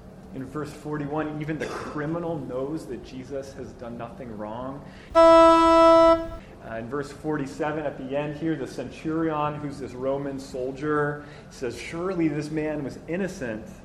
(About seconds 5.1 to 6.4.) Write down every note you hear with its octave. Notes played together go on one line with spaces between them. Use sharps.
E4 E5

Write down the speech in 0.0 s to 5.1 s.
in verse 41, even the criminal knows that Jesus has done nothing wrong.